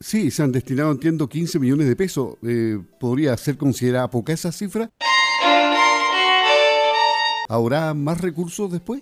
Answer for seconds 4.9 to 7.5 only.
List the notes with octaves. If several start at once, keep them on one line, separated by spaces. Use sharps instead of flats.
A#5 C6
D4 F4
A#4 C6
F#4
A4 D5
A#5